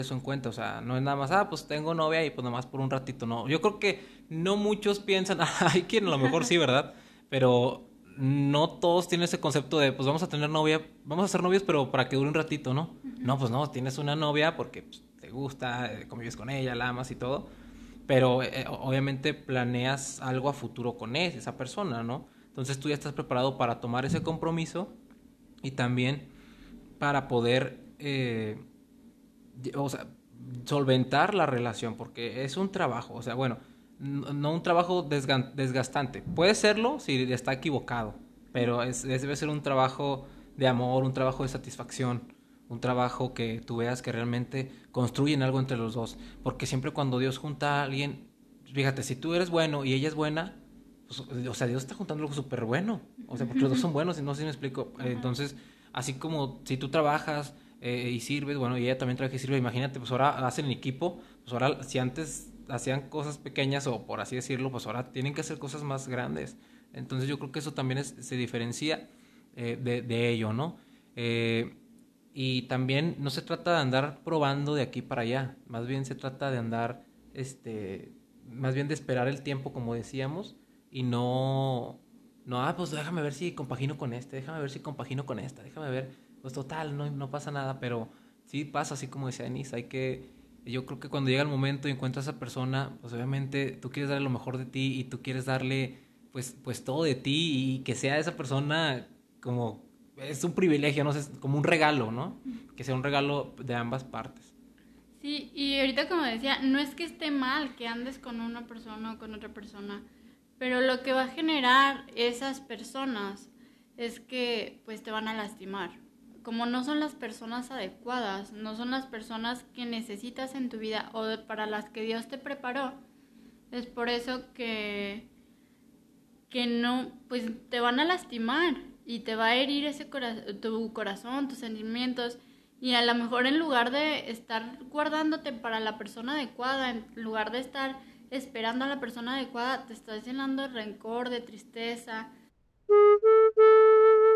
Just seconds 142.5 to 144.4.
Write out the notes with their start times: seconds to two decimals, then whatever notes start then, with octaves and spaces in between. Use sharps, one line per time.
142.89 G#4
143.23 A4
143.57 A4